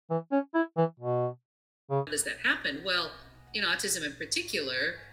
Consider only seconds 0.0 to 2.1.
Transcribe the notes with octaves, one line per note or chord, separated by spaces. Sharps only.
E3
C#4
E4
E3
B2
C#3